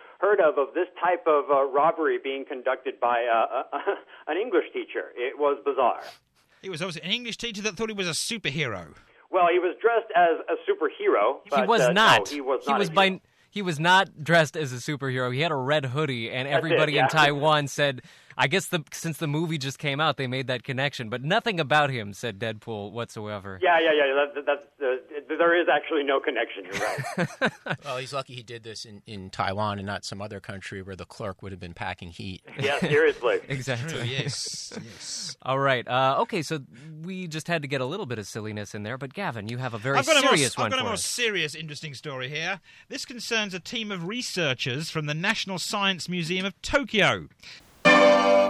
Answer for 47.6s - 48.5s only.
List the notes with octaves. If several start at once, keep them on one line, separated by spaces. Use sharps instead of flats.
G2 B3 D5